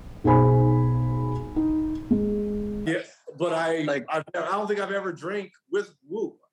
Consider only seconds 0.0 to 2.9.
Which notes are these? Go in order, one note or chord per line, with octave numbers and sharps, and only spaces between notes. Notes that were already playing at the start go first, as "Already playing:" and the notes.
B1 D#4 G#4 C5 G#5 B5
D#4
G#3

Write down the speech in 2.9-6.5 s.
Yeah, but I like I've, I do not think I've ever drank with Whoop.